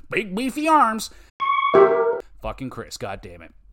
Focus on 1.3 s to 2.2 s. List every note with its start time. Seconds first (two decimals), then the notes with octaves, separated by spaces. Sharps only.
1.40 C#6
1.74 G4 A#4 E5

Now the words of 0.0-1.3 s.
Big beefy arms.